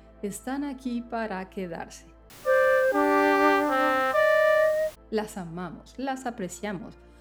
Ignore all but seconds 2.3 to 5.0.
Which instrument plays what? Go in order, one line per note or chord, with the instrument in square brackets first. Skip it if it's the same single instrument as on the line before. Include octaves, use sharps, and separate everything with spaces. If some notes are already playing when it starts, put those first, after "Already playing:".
[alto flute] C5 [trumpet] D5
[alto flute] D4 [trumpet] G4
[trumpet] C4
[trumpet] D5 [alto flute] D#5